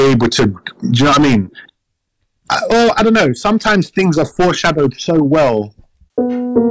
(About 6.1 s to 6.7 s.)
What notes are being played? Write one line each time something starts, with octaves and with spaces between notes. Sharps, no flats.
B3
A#3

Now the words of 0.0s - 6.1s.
able to. Do you know what I mean? Well, I don't know. Sometimes things are foreshadowed so well,